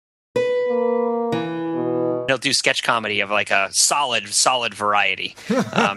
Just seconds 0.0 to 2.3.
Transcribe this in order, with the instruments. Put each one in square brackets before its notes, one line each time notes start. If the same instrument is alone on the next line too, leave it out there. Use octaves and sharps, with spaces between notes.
[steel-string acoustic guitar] B4
[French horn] A#3
[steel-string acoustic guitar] E3
[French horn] B2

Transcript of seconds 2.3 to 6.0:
he'll do sketch comedy of like a solid, solid variety. um,